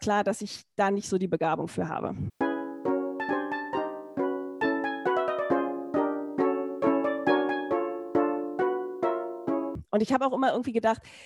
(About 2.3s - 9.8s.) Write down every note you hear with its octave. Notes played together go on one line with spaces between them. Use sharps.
C#4 E4 G#4 B4 G#5
C#4 F#4 A#4 C#5
A5
D4 G4 C5 G#5
A5
D#4 G4 C5 A#5
C#4 F#4 B4
C#4 E4 A4 A5
G#5
F#4 B4 F#5
E5
D#5
D5
C#4 F4 G#4 C5
D4 G4 A#4 D#5
C#4 F#4 A4 C#5
C#4 E4 A4 C#5
D5
D4 F#4 A#4 C#5 G#5
G#5
F4 A4 C#5
D4 F4 A4 C#5
F#4 B4 F#5
F4 A#4 C#5 E5
C#4 E4 G#4 C#5